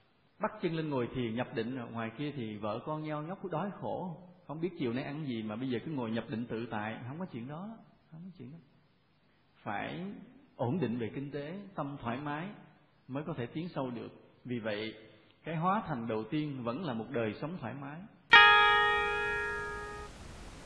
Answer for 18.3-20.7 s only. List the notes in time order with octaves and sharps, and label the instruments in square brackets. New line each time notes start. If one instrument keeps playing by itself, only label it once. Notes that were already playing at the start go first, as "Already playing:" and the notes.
[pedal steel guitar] G#4 A#4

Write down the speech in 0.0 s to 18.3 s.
bắt chân lên ngồi thiền nhập định, ngoài kia thì vợ con nhau nhóc đói khổ. Không biết chiều nay ăn gì mà bây giờ cứ ngồi nhập định tự tại. Không có chuyện đó, không có chuyện đó. Phải ổn định về kinh tế, tâm thoải mái mới có thể tiến sâu được. Vì vậy, cái hóa thành đầu tiên vẫn là một đời sống thoải mái.